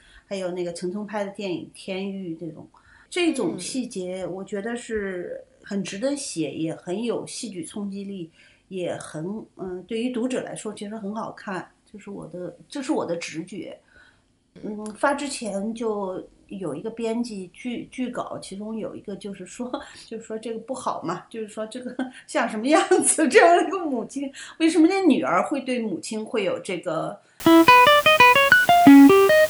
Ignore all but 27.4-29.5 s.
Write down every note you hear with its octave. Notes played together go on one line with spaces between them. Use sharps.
E4
B4
D5
D#5
B4
C#5
F#6
F5
C#4
G4
D#5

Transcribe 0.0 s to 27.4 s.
还有那个陈冲拍的电影《天域》这种，这种细节我觉得是很值得写，也很有戏剧冲击力，也很嗯，对于读者来说其实很好看，就是我的这是我的直觉。嗯，发之前就。有一个编辑剧剧稿，其中有一个就是说，就是说这个不好嘛，就是说这个像什么样子这样一个母亲，为什么那女儿会对母亲会有这个